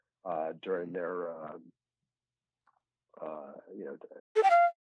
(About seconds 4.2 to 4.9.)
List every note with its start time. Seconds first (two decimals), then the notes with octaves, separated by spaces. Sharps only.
4.36 A4
4.43 G5
4.50 F5